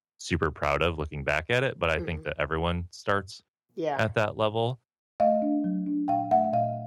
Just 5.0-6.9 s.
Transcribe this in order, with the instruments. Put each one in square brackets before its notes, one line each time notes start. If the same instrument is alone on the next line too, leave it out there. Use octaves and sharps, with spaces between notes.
[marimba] A3 D#5 F5
D4
F#3
D4
A#2 F5 G5
A3 E5 F#5
F#5
A#2 D#5 F5